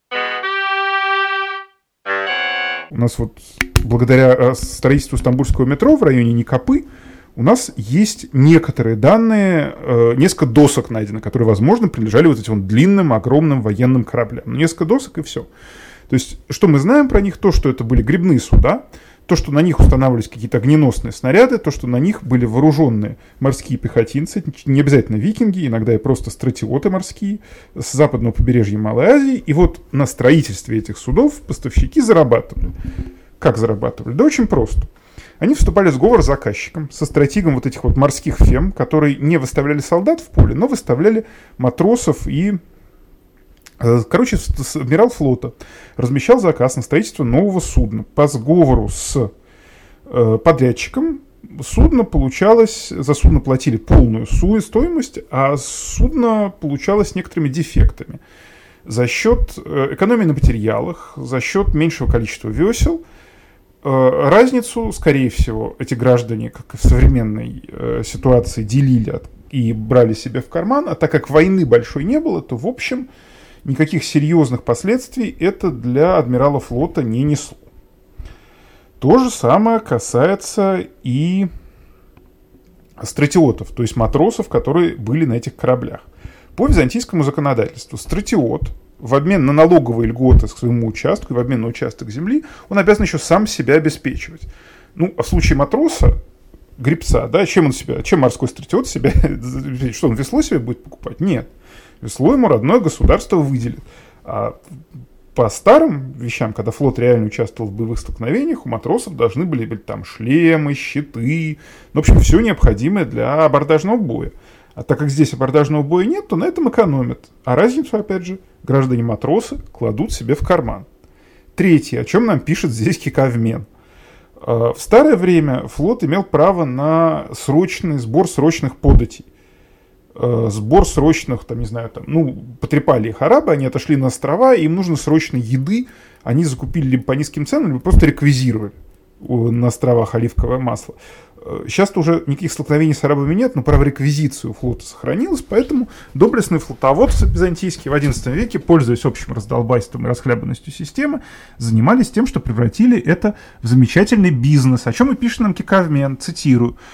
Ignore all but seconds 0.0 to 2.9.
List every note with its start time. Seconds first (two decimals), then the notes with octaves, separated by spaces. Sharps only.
0.12 B2 G#3 B3
0.42 G4
2.06 G2
2.26 E2 C4 C#5 F#5